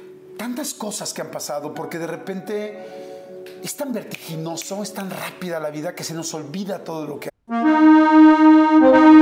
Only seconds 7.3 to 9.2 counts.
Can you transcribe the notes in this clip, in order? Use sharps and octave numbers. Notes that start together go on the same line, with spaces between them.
A#3
D#4
C4
D#4